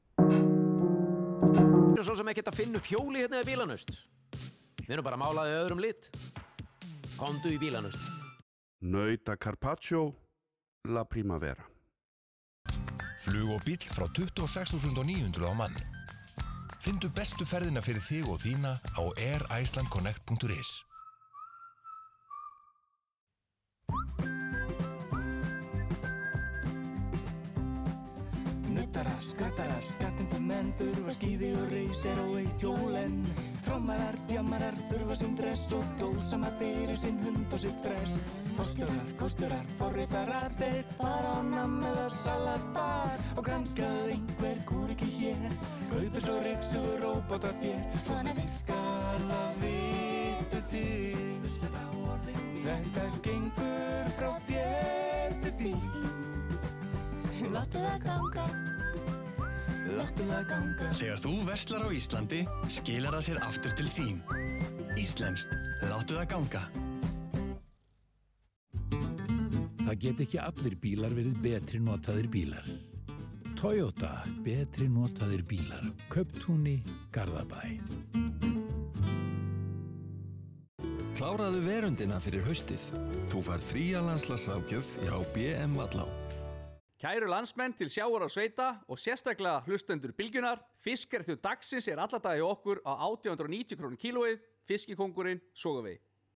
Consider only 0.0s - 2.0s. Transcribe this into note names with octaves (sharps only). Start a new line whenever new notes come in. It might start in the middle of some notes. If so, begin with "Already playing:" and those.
D#3 F#3
F3
D#3 F#3
D#3 F#3
F3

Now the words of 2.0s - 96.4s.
erum svo sem ekkert að finna upp hjóli hérna við bílanust. Við erum bara málaði öðrum lit. Komdu í bílanust. Nauta Carpaccio La Primavera Flug og bíl frá 26.900 á mann. Findu bestu ferðina fyrir þig og þína á airicelandconnect.is Nuttarar, skrattarar, skattandi menn þurfa skýði og reysir og eitt jólen Trommarar, djamarar, þurfa sinn dress og dósama fyrir sinn hund og sitt fress. Forstjórar, kostjórar, forriðarar, þeir fara á namm eða salatbar. Og kannski að einhver kúr ekki hér Kaupir svo reiks og róbótar þér. Svona virkar það vitu til. Þetta gengur frá þér til því Láttu það ganga Láttu það ganga Þegar þú verslar á Íslandi, skilar það sér aftur til þín. Íslenskt. Láttu það ganga. Það get ekki allir bílar verið betri notaðir bílar. Toyota, betri notaðir bílar. Köptúni, Garðabæ. Kláraðu verundina fyrir haustið. Þú far fría landslagsrákjöf hjá BM Vallá. Kæru landsmenn til sjáur á sveita og sérstaklega hlustendur bylgjunar, fiskerþjóð dagsins er alladagi okkur á 890 krónur kílóið, fiskikongurinn, sogavegi.